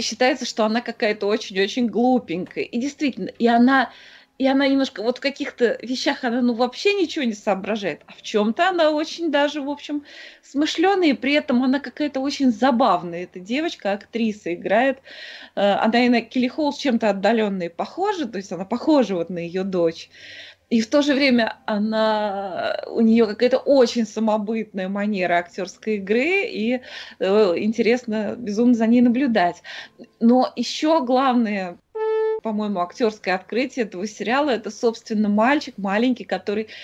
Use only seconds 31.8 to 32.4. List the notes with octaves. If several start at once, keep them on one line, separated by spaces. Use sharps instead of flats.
A4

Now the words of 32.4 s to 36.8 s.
по-моему, актерское открытие этого сериала это, собственно, мальчик маленький, который